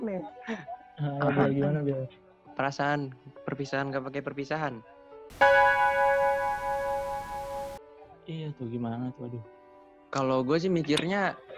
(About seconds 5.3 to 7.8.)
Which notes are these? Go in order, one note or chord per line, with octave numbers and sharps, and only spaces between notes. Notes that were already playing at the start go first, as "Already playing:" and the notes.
C#5 G#5 B5 F#6 G#6